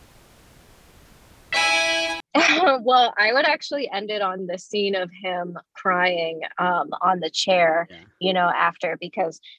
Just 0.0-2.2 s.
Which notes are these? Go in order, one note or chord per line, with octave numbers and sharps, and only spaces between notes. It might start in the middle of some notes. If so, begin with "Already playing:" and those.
E4 E5 G#5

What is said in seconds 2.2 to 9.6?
well, I would actually end it on the scene of him crying um, on the chair, yeah. you know, after because